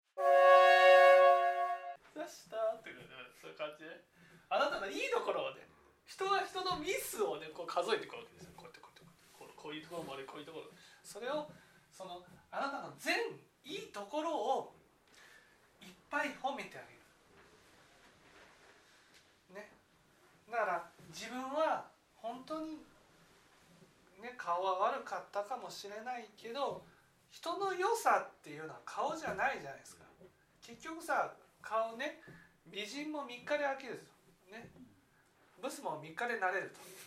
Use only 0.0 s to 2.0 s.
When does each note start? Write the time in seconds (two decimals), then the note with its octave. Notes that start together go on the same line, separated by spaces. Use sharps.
0.20 F#4 C#5 F5